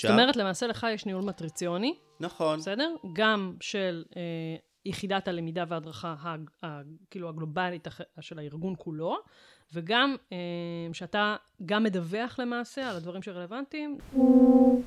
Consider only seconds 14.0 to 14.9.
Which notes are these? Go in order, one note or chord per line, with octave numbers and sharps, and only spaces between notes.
B3 C4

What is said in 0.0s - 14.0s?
זאת אומרת, למעשה לך יש ניהול מטריציוני, נכון, בסדר? גם של אה, יחידת הלמידה וההדרכה, הג- ה- כאילו הגלובלית הח- של הארגון כולו, וגם אה, שאתה גם מדווח למעשה על הדברים שרלוונטיים